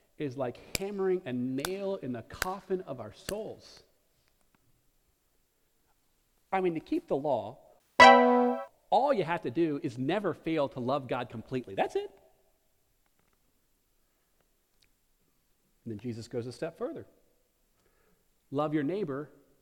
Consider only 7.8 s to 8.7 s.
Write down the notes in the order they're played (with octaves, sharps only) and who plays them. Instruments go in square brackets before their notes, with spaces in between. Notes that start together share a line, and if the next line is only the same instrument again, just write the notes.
[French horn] B3 [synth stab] C#5 E5 G5 [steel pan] B5